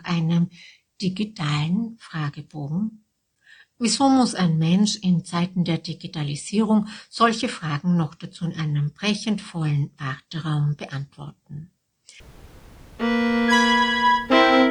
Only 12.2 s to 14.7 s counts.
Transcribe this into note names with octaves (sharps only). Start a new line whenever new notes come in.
A#3 B4
B5 G#6
C4 E4 A#4